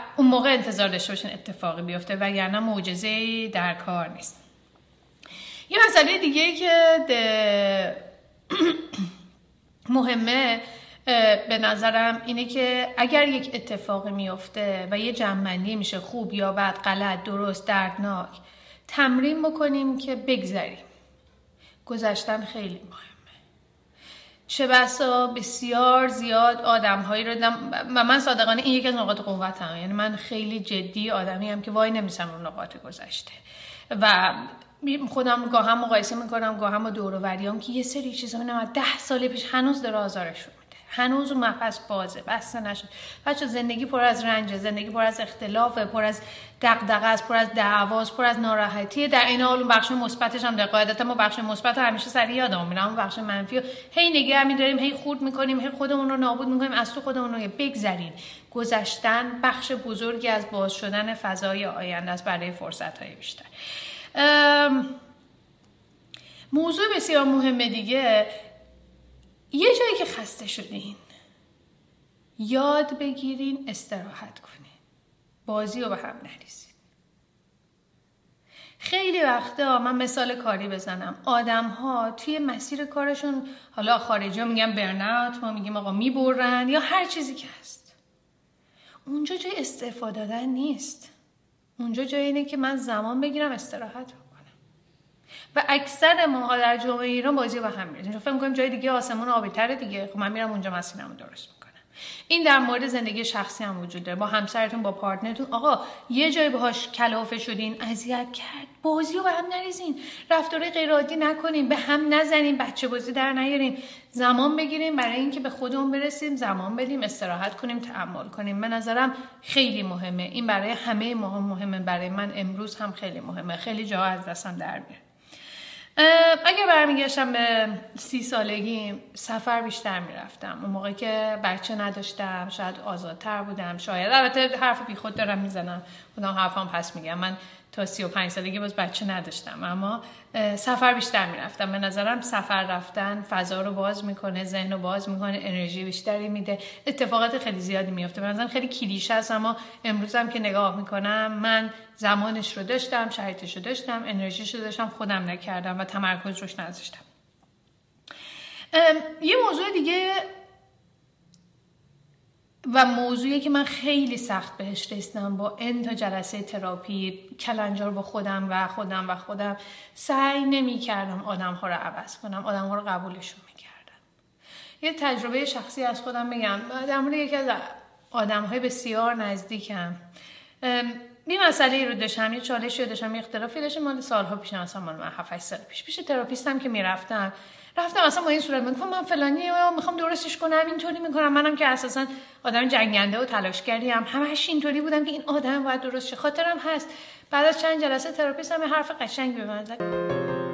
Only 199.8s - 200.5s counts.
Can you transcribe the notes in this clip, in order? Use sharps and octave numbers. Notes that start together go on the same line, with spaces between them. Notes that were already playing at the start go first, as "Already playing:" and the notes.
Already playing: F3 G#3 C5 D#5
G#3 C5
C3 C#5
C3 C5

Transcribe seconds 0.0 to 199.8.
اون موقع انتظار داشته اتفاقی بیفته وگرنه معجزه در کار نیست. یه مسئله دیگه که مهمه به نظرم اینه که اگر یک اتفاقی میفته و یه جمعنی میشه خوب یا بد غلط درست دردناک تمرین بکنیم که بگذریم. گذشتن خیلی مهمه. چه بسا بسیار زیاد آدم هایی رو دم و من صادقانه این یکی از نقاط قوتم یعنی من خیلی جدی آدمی هم که وای نمیسم رو نقاط گذشته. و خودم گاه هم مقایسه می‌کنم گاه هم با دوروریام که یه سری چیزا من ده سال پیش هنوز داره آزارشون هنوز اون مفصل بازه بسته نشد بچه زندگی پر از رنج زندگی پر از اختلافه پر از دغدغه است پر از دعواست پر از ناراحتی. در این حال اون بخش مثبتش هم در قاعدتا ما بخش مثبت همیشه سریع یادمون میره. اون بخش منفی هی نگه میداریم هی خورد می‌کنیم هی خودمون رو نابود می‌کنیم از تو خودمون رو بگذریم. گذشتن بخش بزرگی از باز شدن فضای آینده است برای فرصت های بیشتر موضوع بسیار مهم دیگه. یه جایی که خسته شدین. یاد بگیرین استراحت کنین. بازی رو به هم نریزین. خیلی وقتا من مثال کاری بزنم. آدم ها توی مسیر کارشون حالا خارجی ها میگن برنات ما میگیم آقا می‌برن یا هر چیزی که هست. اونجا جای استفاده دادن نیست. اونجا جای اینه که من زمان بگیرم استراحت بکنم و اکثر ما در جامعه ایران بازی با هم می‌رسیم فکر می‌کنیم جای دیگه آسمون آبی تره دیگه. خب من میرم اونجا مسیرمو درست این در مورد زندگی شخصی هم وجود داره. با همسرتون با پارتنرتون. آقا یه جای باهاش کلافه شدین اذیت کرد. بازی رو به هم نریزین. رفتار غیر نکنین. به هم نزنین. بچه بازی در نیارین. زمان بگیریم برای اینکه به خودمون برسیم زمان بدیم استراحت کنیم تعمل کنیم. به نظرم خیلی مهمه. این برای همه ما هم مهمه. برای من امروز هم خیلی مهمه. خیلی جا از دستم در میاد. اگر برمیگشتم به سی سالگی سفر بیشتر می‌رفتم. اون موقع که بچه نداشتم شاید آزادتر بودم. شاید البته حرف بی خود دارم می‌زنم. خودم حرفم پس میگم. من تا سی و پنج سالگی باز بچه نداشتم. اما سفر بیشتر می‌رفتم. به نظرم سفر رفتن فضا رو باز می‌کنه ذهن رو باز می‌کنه انرژی بیشتری میده. اتفاقات خیلی زیادی میفته به نظرم خیلی کلیشه است. اما امروزم که نگاه می‌کنم من زمانش رو داشتم شرایطش رو داشتم انرژیش رو داشتم خودم نکردم و تمرکز روش نذاشتم. یه موضوع دیگه و موضوعی که من خیلی سخت بهش رسیدم با ان تا جلسه تراپی کلنجار با خودم و خودم و خودم سعی نمی کردم آدم ها رو عوض کنم آدم ها رو قبولشون می کردم یه تجربه شخصی از خودم بگم در مورد یکی از آدم های بسیار نزدیکم. یه مسئله رو داشتم یه چالشی رو داشتم یه اختلافی داشتم مال سالها پیش مثلا من 7 سال پیش. پیش therapist م که می‌رفتم رفتم اصلا با این صورت می‌گفتم من فلانی می‌خوام درستش کنم اینطوری می‌کنم. منم که اساسا آدم جنگنده و تلاشگری هم همش اینطوری بودم که این آدم باید درست شه. خاطرم هست. بعد از چند جلسه therapist م حرف قشنگ به من زد.